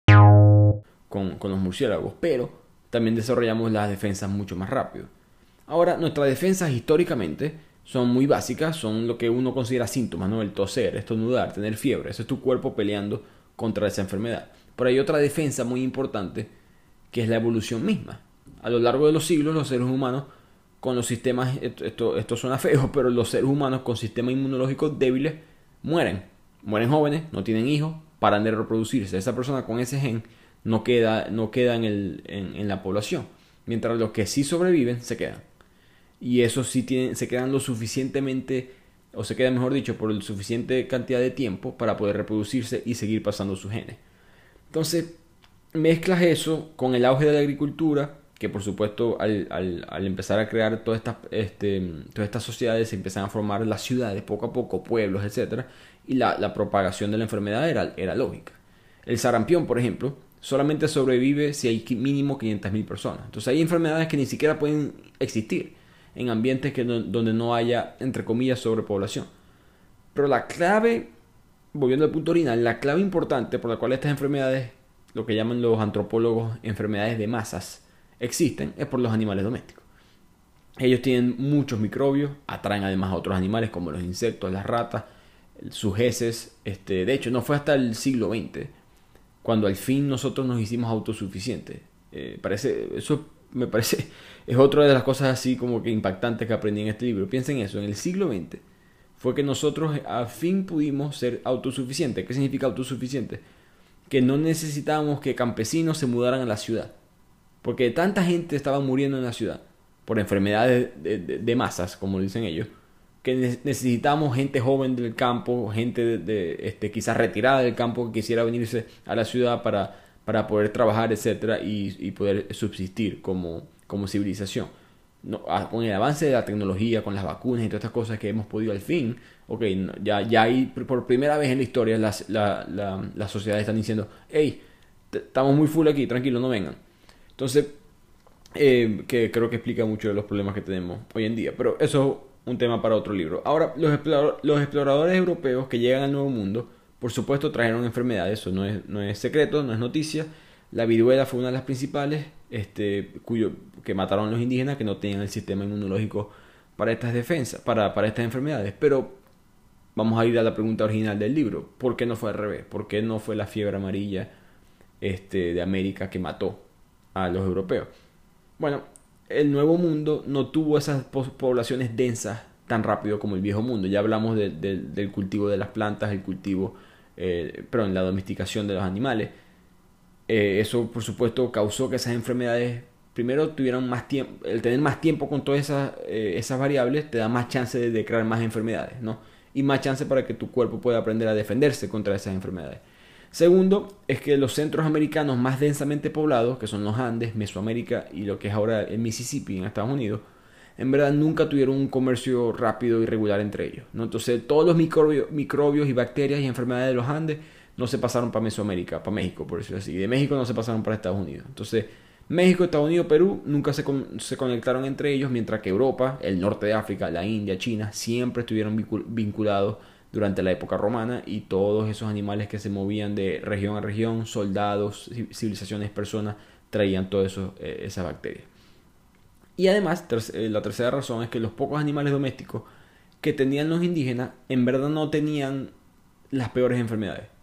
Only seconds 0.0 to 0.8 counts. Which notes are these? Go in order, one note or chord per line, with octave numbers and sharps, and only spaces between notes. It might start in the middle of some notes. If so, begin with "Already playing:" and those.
G#2